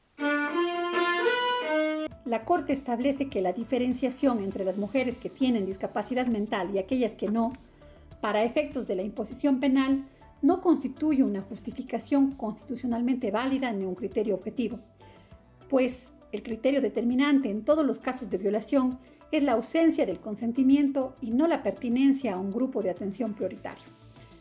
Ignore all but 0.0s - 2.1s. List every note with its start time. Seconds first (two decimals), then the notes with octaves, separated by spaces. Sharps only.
0.20 D4
0.52 F4
0.93 F4
1.24 B4
1.67 D#4